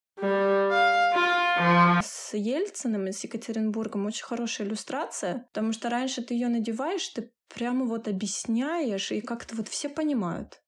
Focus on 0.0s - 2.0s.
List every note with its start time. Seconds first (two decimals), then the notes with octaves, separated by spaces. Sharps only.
0.20 G3
0.71 F5
1.13 F4
1.58 F3